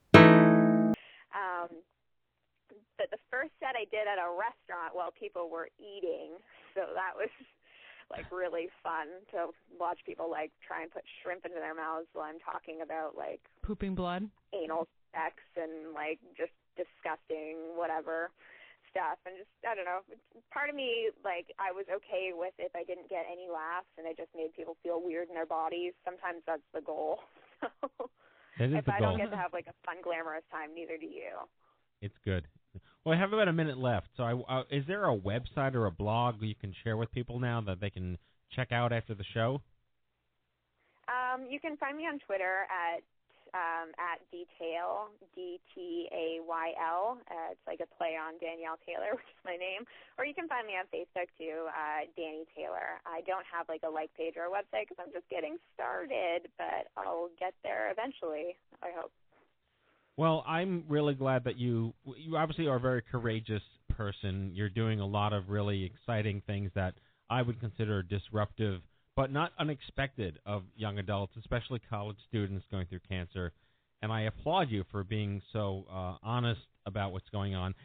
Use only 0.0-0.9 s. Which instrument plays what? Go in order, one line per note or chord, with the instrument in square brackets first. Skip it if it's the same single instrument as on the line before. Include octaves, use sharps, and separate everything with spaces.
[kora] E3 A3 D#4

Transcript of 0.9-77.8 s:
um, but the first set I did at a restaurant while people were eating, so that was like really fun to watch people like try and put shrimp into their mouths while I'm talking about like Pooping blood. anal sex and like just disgusting whatever stuff and just I don't know part of me like I was okay with if I didn't get any laughs and I just made people feel weird in their bodies sometimes that's the goal so That is if the I goal. don't get to have like a fun, glamorous time, neither do you. It's good. Well, I have about a minute left. So, I, uh, is there a website or a blog you can share with people now that they can check out after the show? Um, you can find me on Twitter at um, at detail d t a y l. Uh, it's like a play on Danielle Taylor, which is my name. Or you can find me on Facebook too, uh, Danny Taylor. I don't have like a like page or a website because I'm just getting started, but I'll get there eventually. I hope. Well, I'm really glad that you you obviously are a very courageous person. You're doing a lot of really exciting things that I would consider disruptive but not unexpected of young adults, especially college students going through cancer. And I applaud you for being so uh, honest about what's going on.